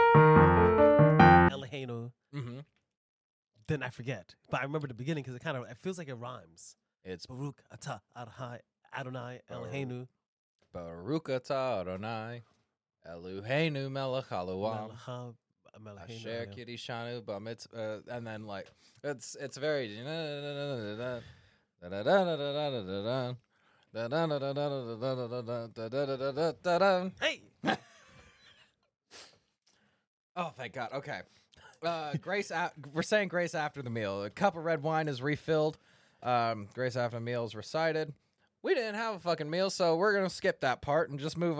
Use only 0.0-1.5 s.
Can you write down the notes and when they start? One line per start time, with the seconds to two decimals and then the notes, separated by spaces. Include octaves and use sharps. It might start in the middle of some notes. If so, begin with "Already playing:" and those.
Already playing: A#4
0.15 D#3
0.36 F2
0.57 A3
0.78 D4
0.99 D#3
1.19 F2 G5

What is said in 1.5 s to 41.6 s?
Eloheinu. Mm-hmm. Then I forget, but I remember the beginning because it kind of it feels like it rhymes. It's Baruch atah Adonai Adonai Baruch. Atah Adonai Eloheinu melech Melech asher kiddushanu b'mitz uh, and then like it's it's very Hey, Oh, thank God. Okay. Uh, grace. A- we're saying grace after the meal. A cup of red wine is refilled. Um, grace after the meal is recited. We didn't have a fucking meal, so we're gonna skip that part and just move